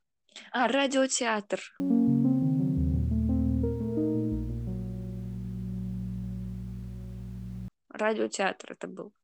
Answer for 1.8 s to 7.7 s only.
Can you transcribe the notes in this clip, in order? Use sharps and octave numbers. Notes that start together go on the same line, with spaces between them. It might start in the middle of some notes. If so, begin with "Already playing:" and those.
Already playing: F#3 C#4
A#3
C#3
C4
D#3
F#3
D#2
A#2
A3
C4
A#2
A#4
A3
D#4
A#2
A#1
A#2
F#3